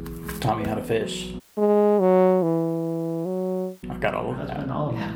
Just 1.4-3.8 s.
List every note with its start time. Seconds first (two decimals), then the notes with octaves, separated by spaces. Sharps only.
1.58 G#3
2.00 F#3
2.42 E3
3.25 F#3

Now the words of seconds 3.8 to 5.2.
I got all of that. all of them.